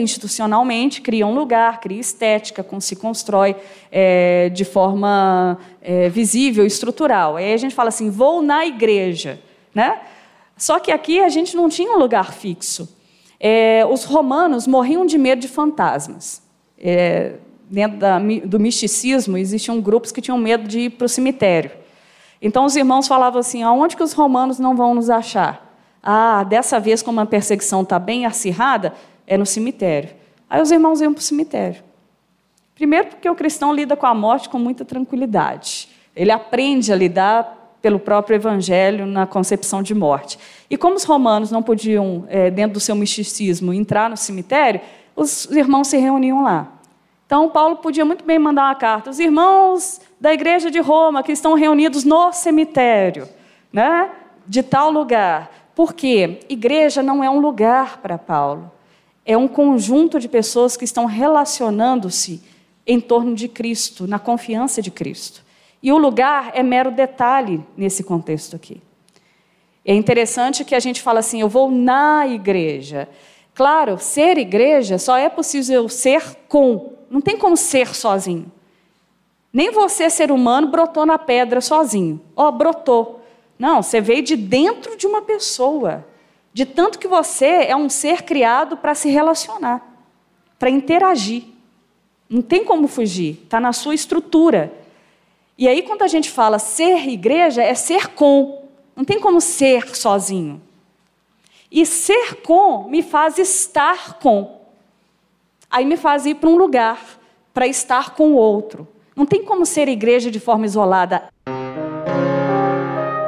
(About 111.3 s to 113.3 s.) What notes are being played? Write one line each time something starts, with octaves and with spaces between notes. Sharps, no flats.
C3
D#3 D#4
C#3 F3 C#4 C5
G4
D#5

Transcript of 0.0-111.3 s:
institucionalmente, cria um lugar, cria estética, se constrói é, de forma é, visível, estrutural. Aí a gente fala assim, vou na igreja. Né? Só que aqui a gente não tinha um lugar fixo. É, os romanos morriam de medo de fantasmas. É, dentro da, do misticismo, existiam grupos que tinham medo de ir para o cemitério. Então os irmãos falavam assim: aonde que os romanos não vão nos achar? Ah, dessa vez, como a perseguição está bem acirrada, é no cemitério. Aí os irmãos iam para o cemitério. Primeiro, porque o cristão lida com a morte com muita tranquilidade. Ele aprende a lidar pelo próprio evangelho na concepção de morte. E como os romanos não podiam, é, dentro do seu misticismo, entrar no cemitério, os irmãos se reuniam lá. Então, Paulo podia muito bem mandar uma carta. Os irmãos da igreja de Roma que estão reunidos no cemitério, né? de tal lugar. Por quê? Igreja não é um lugar para Paulo. É um conjunto de pessoas que estão relacionando-se em torno de Cristo, na confiança de Cristo. E o lugar é mero detalhe nesse contexto aqui. É interessante que a gente fala assim: eu vou na igreja. Claro, ser igreja só é possível ser com, não tem como ser sozinho. Nem você, ser humano, brotou na pedra sozinho. Ó, oh, brotou. Não, você veio de dentro de uma pessoa. De tanto que você é um ser criado para se relacionar, para interagir. Não tem como fugir, está na sua estrutura. E aí, quando a gente fala ser igreja, é ser com. Não tem como ser sozinho. E ser com me faz estar com. Aí me faz ir para um lugar, para estar com o outro. Não tem como ser igreja de forma isolada,